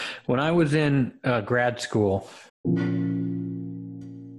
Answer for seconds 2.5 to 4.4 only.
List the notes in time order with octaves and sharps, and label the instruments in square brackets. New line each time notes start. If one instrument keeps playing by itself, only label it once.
[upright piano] A#2 F3 A#3 C#4 E4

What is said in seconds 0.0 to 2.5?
When I was in uh, grad school,